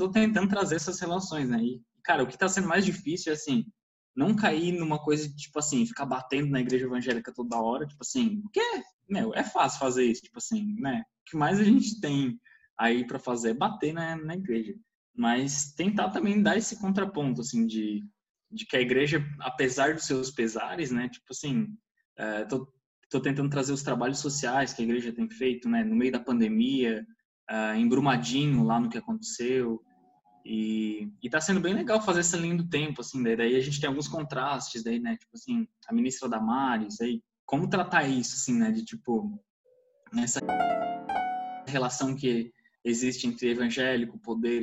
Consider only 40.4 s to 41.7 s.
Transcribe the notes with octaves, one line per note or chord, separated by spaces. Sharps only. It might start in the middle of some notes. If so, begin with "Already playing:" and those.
Already playing: D3 F#3 A3 C4 D#4
F#5
F5
E5
F5
G5
F#5